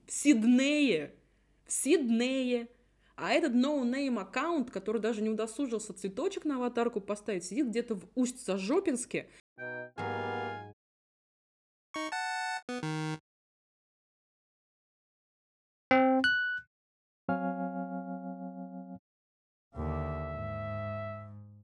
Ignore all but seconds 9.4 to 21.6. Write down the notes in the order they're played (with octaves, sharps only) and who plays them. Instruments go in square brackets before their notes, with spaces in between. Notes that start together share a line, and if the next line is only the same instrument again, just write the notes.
[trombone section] B2 D#4 [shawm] G5
[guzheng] G#2 F#3 [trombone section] A#3 B3 G4 [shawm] F4 [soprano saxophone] G#5
[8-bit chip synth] D#4 C#6
F#5 A5
B3
D#3
[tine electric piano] C4
F#6
[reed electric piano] F#3 C4 C#5 F5 G#5 F6
[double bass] D#2 D3 [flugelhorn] E5
[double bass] G#2